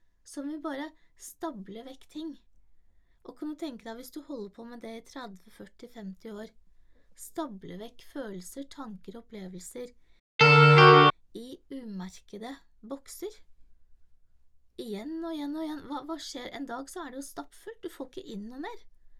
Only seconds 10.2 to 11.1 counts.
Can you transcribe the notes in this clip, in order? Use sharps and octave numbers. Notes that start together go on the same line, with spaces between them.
D3 A4 A#4
F#4 G4